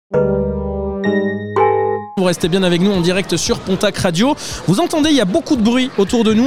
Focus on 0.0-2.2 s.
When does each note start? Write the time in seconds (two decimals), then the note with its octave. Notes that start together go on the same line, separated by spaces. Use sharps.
0.14 D2 G3 G#3 A#4 B4 D#5
1.04 G#2 G#3 A#6
1.56 G4 A4 B4 G#5 C6